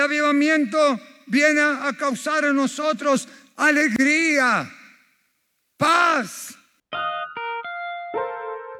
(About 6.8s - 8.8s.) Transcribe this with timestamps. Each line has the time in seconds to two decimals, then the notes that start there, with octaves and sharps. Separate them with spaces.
6.93 D#5 F5 D#6 F6 F#6
7.37 A#4
7.64 F5
8.14 A4 A#4 C5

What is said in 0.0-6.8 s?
avivamiento viene a causar en nosotros alegría, paz,